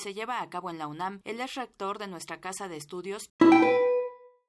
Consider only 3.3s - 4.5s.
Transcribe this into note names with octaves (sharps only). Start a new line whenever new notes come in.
E4
G5
B4